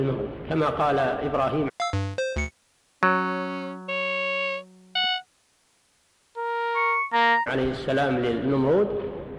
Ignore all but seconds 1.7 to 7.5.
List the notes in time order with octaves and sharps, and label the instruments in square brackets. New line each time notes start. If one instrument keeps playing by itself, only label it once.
[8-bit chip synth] F5 E6
G2
C5
D2 C#7
[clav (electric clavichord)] F#3 [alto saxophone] C#4
[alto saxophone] C#5
F#5
[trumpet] A#4
[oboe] C#6
[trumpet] A#3 [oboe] A#5